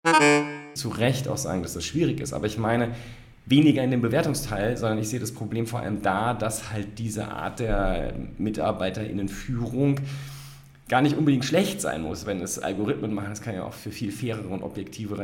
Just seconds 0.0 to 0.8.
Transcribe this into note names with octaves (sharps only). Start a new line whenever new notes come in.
E3
D#4
D3